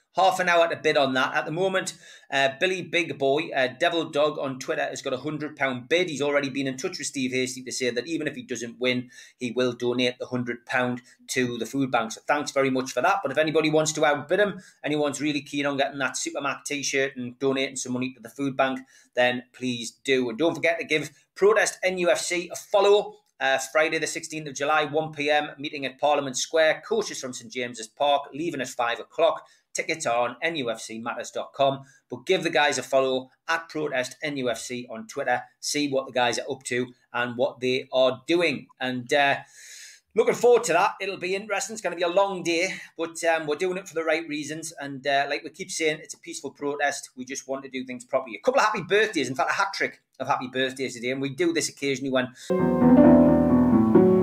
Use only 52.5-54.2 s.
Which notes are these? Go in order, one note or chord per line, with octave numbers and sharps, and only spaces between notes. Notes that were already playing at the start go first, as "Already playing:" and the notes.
Already playing: F#3 C5
E2
E2 B3
C4
D4
E2 E4
E2
B2
A2
F#3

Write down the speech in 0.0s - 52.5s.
half an hour to bid on that. At the moment, uh, Billy Big Boy, uh, Devil Dog on Twitter, has got a £100 bid. He's already been in touch with Steve Hasty to say that even if he doesn't win, he will donate the £100 to the food bank. So thanks very much for that. But if anybody wants to outbid him, anyone's really keen on getting that Supermac t shirt and donating some money to the food bank, then please do. And don't forget to give Protest NUFC a follow uh, Friday, the 16th of July, 1 pm, meeting at Parliament Square. Coaches from St James's Park, leaving at 5 o'clock. Tickets are on nufcmatters.com. But give the guys a follow at Protest NUFC on Twitter. See what the guys are up to and what they are doing. And uh, looking forward to that. It'll be interesting. It's going to be a long day, but um, we're doing it for the right reasons. And uh, like we keep saying, it's a peaceful protest. We just want to do things properly. A couple of happy birthdays, in fact, a hat trick of happy birthdays today. And we do this occasionally when